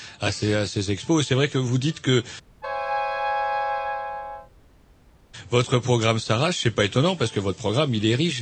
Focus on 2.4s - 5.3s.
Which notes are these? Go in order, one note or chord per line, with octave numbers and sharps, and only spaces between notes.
C5 C#5 E5 G#5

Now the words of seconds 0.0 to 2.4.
à, ces, à ces expos. C'est vrai que vous dites que